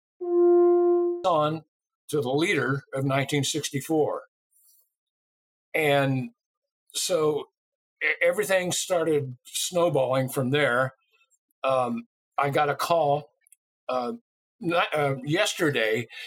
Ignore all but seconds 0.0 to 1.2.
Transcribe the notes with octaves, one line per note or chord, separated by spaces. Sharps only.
F4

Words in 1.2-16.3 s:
on to the leader of 1964. And so everything started snowballing from there. Um, I got a call uh, not, uh, yesterday.